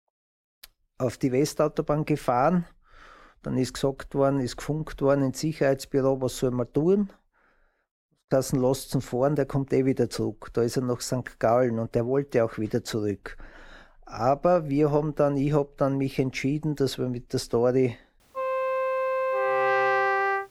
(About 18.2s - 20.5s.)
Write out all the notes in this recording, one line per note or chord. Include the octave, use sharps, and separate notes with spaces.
C5
G4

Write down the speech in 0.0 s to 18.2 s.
auf die Westautobahn gefahren. Dann ist gesagt worden, ist gefunkt worden ins Sicherheitsbüro, was soll man tun? Lassen lasst ihn fahren, der kommt eh wieder zurück. Da ist er nach St. Gallen und der wollte auch wieder zurück. Aber wir haben dann, ich habe dann mich entschieden, dass wir mit der Story